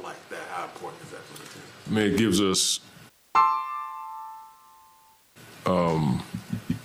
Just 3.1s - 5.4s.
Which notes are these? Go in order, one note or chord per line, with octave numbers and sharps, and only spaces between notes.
A5 C6 D6 E6